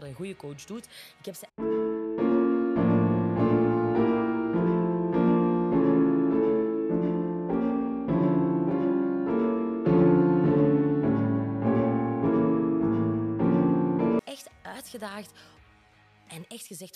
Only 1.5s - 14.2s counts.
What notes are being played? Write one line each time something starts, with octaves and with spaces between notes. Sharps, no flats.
A3 E4 A4
A#3 C#4 F4
A2 F3 A#3 D4
A#2 A3 D4 F4
A#3 E4 G4 A#4
F3 A3 E4
F3 A#3 D4
C#3 E3 A3 C#4 F4
A3 E4 A4
F3 A3 D4
A#3 C#4 G4
D3 F3 C#4 E4
G3 C#4 F4
A#3 E4 A4
D3 F3 C#4 F4 A4
D3 A3 C#4
A2 G3 C#4
A#2 A3 C#4 G4 C#5
C#3 E3 A#3 E4 A4
A2 E3 A#3
D3 F3 A#3 C#4 G4
A#3 E4 A4 D5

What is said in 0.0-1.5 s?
een goede coach doet. Ik heb ze